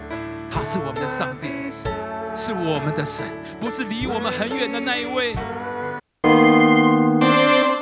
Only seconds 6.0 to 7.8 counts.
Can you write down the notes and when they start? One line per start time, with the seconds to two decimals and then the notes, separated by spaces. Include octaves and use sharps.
6.24 D#3 A#3 B3 C6
7.21 C4 D4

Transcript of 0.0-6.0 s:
他是我们的上帝，是我们的神，不是离我们很远的那一位。